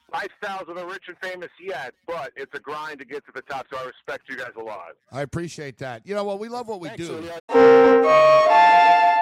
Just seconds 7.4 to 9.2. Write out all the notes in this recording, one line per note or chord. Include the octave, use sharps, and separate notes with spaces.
C4 A#4
D#5 C#6
F5 A5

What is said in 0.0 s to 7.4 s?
lifestyles of the rich and famous yet, but it's a grind to get to the top. So I respect you guys a lot. I appreciate that. You know what? We love what we Thanks, do. Julio.